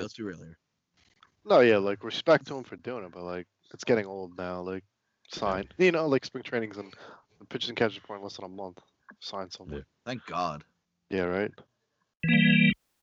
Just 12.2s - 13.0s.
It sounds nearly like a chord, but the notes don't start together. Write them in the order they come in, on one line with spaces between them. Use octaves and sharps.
E3 A#3 G3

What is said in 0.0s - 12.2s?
good. Let's be real here. No, yeah, like respect to him for doing it, but like it's getting old now. Like sign, you know, like spring trainings and the pitches and catches report in less than a month. Sign something. Thank God. Yeah, right.